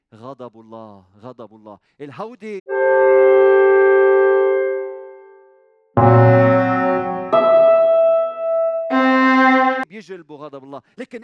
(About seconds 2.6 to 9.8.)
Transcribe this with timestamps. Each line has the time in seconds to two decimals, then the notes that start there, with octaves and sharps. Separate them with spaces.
2.69 G4 A4 C5
5.97 A#2 F#3 C4
7.33 E5
8.91 C4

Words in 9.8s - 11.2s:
بيجلبوا غضب الله. لكن